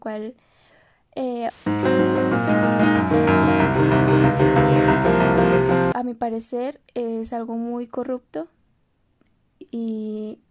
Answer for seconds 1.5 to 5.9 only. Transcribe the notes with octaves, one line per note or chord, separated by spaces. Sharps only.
G#2
F#3 C4
G#2
F#3 C4
A#2
G#3 D#4
A#2
G#3 D#4
F#2
D#3 A#3
F#2
D#3 A#3
C2
C3 D#3
C2
C3 D#3
C#2
C3 D#3
C#2
C3 D#3
C2
C3 F3 A#3
C2
C3 F3 A#3
C3
F3 C4